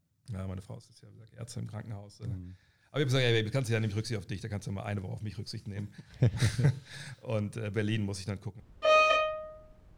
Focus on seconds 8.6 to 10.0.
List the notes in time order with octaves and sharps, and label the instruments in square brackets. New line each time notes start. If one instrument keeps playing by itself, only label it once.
[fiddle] D#5